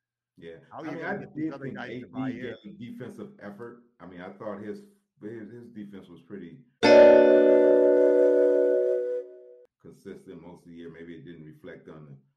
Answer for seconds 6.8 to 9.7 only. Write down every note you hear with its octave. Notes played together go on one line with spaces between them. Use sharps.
A#3 D4 F#4 B4 C#5 D#5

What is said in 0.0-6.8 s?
Yeah, How I you mean, gonna I did think AD gave defensive effort. I mean, I thought his, his his defense was pretty